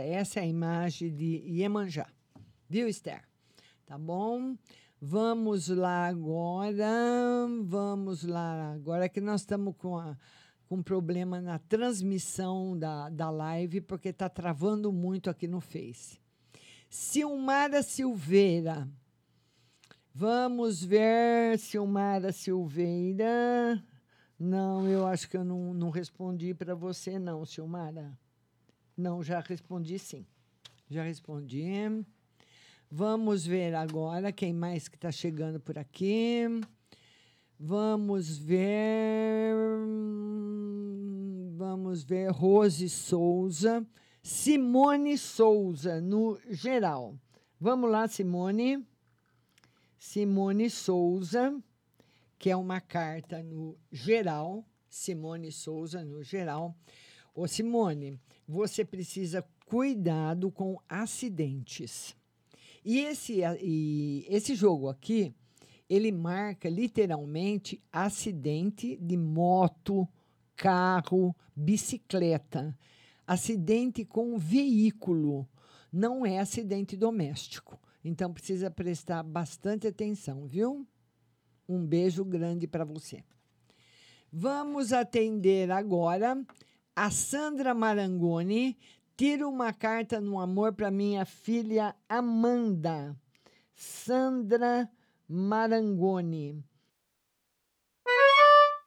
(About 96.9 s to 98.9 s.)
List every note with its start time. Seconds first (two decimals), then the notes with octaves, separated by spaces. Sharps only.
98.07 B4
98.17 C#5
98.28 C#6
98.38 D5